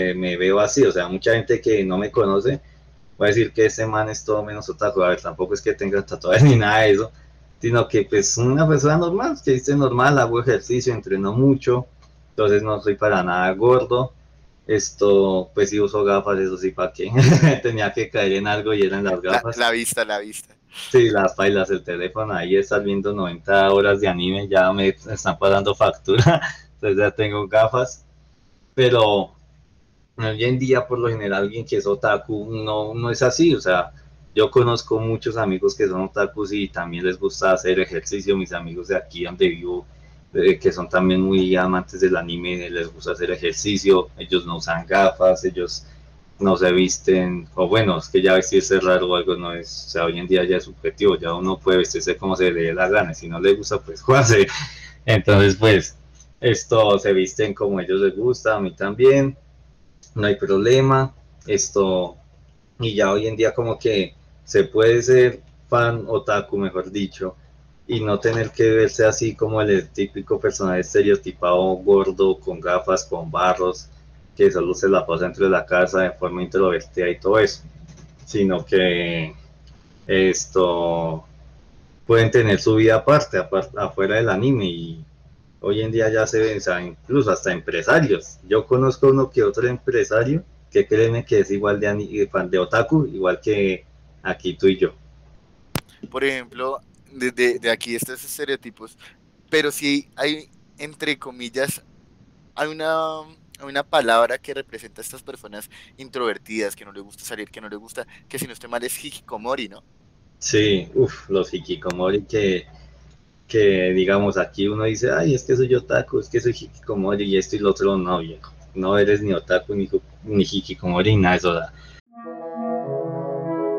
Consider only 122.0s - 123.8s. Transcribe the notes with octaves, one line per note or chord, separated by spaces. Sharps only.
A#3
E3
E3
A#3
E3
C#3
E3
C#3
E3
E4
C#3